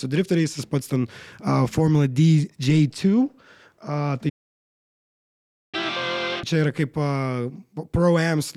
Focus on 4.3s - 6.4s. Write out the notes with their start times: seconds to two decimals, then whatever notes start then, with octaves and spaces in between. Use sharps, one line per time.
5.75 F3 E4 G4
5.96 C5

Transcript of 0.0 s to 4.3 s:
su drifteriais, jis pats ten uh, Formula DJ2, uh, tai